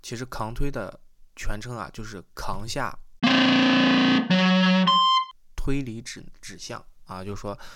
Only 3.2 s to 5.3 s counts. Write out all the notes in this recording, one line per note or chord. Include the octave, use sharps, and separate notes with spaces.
A#3 C4
F#3
C6